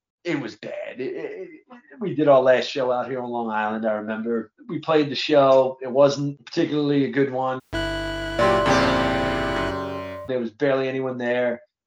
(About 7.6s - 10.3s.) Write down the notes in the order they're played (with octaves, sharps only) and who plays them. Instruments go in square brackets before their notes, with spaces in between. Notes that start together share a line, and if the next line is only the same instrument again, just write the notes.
[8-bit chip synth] G1 E4 F#6
[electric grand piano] A#2 F#3 G4 [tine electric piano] D5 C6
[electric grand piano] F2 A#2 C4 [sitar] C#3 G4
[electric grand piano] F#2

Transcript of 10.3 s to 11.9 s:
There was barely anyone there.